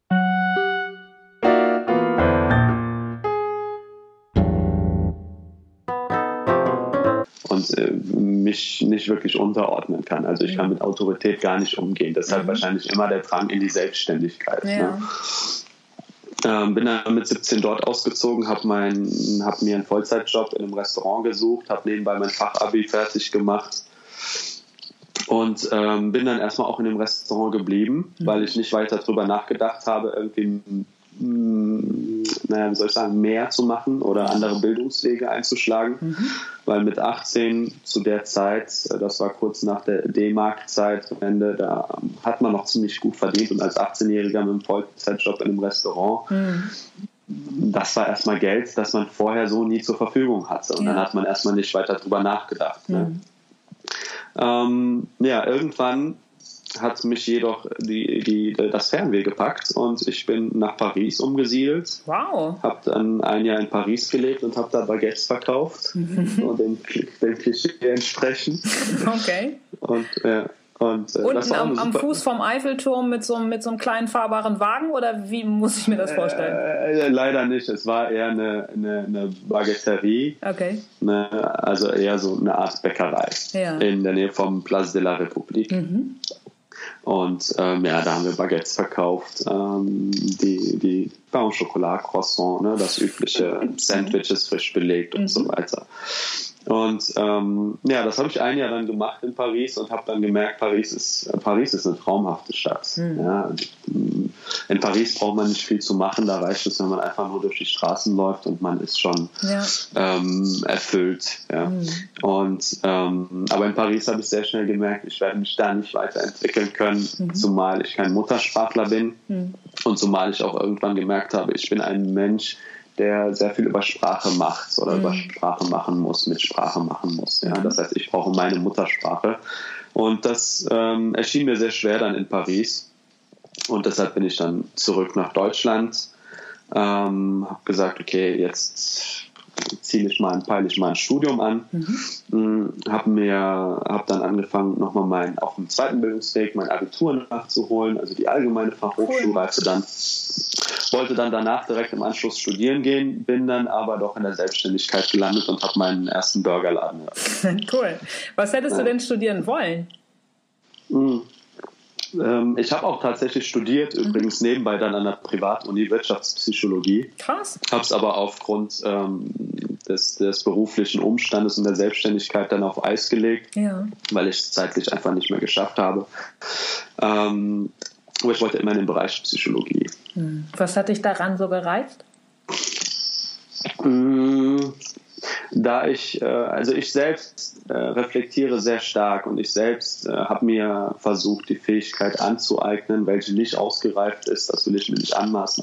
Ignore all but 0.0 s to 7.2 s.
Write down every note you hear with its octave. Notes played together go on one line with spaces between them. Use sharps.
F#3 F#5
G4
A#3 D#4 F4 F#4 D5 E5
E3 A#3 B3 F4 F#4
E2 D3 D4 E4 B4 C5
A#1 A#2 G6 A6
A#2
G#4
A1 E2 G2 F#3
B3
B3 D#4 A4
C3 F3 A3 G4
B2 G#3
C#4 D4
A2 C4